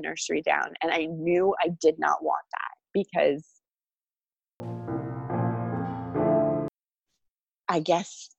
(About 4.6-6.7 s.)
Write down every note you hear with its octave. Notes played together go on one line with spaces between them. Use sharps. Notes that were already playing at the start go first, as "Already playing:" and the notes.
Already playing: A#2 F3
C2
A#2 F3
F2
D3 F3 A3 E4